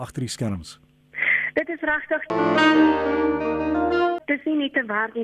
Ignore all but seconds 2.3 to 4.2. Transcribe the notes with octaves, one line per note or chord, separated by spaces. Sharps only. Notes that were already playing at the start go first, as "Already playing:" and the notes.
Already playing: A2 F3 A3
D4
D#4
D#2 D#3 A#3 D4 D#4
D4
D#2 D#3 A#3 D4 D#4
D#4
F4
F4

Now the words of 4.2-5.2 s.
dis nie net 'n werk nie,